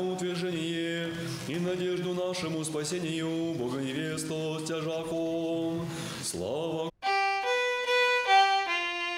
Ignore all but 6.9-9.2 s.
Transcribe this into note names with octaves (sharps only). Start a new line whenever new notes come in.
G4
B4
B4
G4
F4